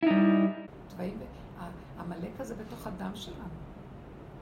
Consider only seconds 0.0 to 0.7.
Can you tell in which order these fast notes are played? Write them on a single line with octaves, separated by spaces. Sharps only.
E4 D#4 G3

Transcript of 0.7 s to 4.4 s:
תוואים... עמלק הזה בתוך הדם שלנו.